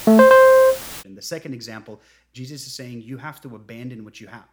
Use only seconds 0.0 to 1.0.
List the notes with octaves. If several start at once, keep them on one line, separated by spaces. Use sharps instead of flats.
A3
C5
C5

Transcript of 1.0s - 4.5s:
In the second example, Jesus is saying you have to abandon what you have.